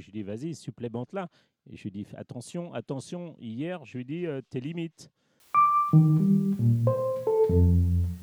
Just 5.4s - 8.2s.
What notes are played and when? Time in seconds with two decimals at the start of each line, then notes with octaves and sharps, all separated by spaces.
5.55 D6
5.93 D#3
6.20 G3
6.59 A#2
6.87 C5
7.27 A4
7.49 F2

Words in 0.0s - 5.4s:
Je lui ai dit, vas-y, supplémente là. Et je lui ai dit, attention, attention. Hier, je lui ai dit, euh, tes limites.